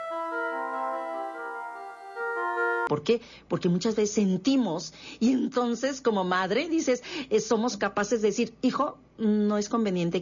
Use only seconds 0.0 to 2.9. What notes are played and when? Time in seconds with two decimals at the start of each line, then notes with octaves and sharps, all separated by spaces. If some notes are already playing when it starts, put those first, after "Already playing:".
Already playing: E5
0.11 E4
0.31 A#4
0.52 C4
0.72 E5
0.92 E4
1.13 G4
1.33 A#4
1.54 F5
1.74 G4
1.95 G4
2.15 A#4
2.36 F4
2.56 A#4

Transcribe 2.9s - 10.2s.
¿Por qué? Porque muchas veces sentimos y entonces como madre dices, eh, somos capaces de decir, hijo, no es conveniente